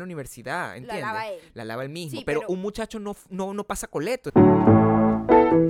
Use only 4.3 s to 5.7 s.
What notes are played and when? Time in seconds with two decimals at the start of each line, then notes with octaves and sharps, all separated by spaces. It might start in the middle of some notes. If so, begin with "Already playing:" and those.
4.36 A2 D3 F#3
4.67 A1 A2
5.29 B3 E4 A4
5.51 E3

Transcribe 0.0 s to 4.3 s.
la universidad, ¿entiendes? lava él. La lava él mismo, Sí, pero, pero- un muchacho no, no, no pasa coleto